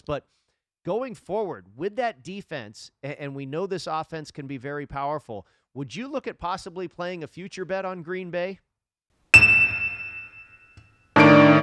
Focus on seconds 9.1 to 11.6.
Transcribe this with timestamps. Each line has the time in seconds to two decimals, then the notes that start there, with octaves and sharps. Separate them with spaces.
9.34 E7
11.16 A2 D#3 D4 D7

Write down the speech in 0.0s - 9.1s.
But going forward with that defense, and we know this offense can be very powerful, would you look at possibly playing a future bet on Green Bay?